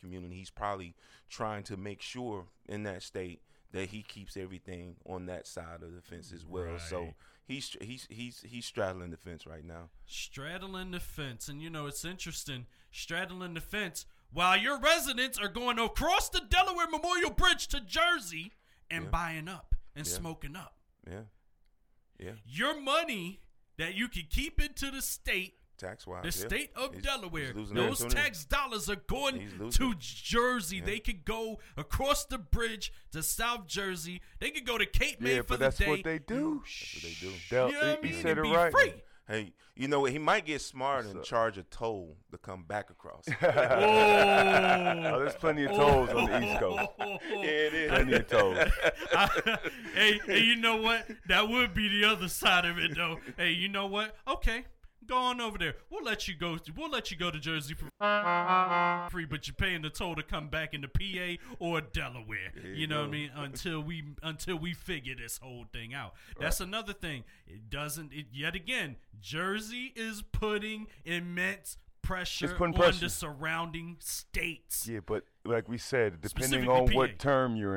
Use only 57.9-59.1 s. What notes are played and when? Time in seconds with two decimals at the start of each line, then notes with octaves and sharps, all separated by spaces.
58.02 G#3
58.24 F3
58.46 F#3
58.69 F3